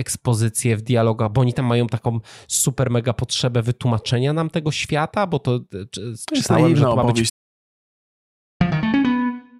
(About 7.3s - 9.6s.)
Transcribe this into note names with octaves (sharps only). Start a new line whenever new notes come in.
F3
D#3
A3
C#4
B3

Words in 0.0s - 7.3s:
ekspozycje w dialogach, bo oni tam mają taką super mega potrzebę wytłumaczenia nam tego świata, bo to, to czytałem, że to ma być